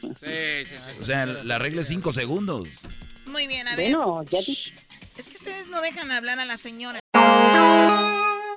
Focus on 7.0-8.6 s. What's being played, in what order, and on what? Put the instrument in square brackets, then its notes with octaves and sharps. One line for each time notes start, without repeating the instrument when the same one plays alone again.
[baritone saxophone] G#3 [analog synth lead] A#3 [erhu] C5
[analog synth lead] E4
[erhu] G#4 [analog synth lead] D#6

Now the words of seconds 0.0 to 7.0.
Sí, sí, sí. O sea, la regla es cinco segundos. Muy bien, a ver. Bueno, ya di- Es que ustedes no dejan hablar a la señora.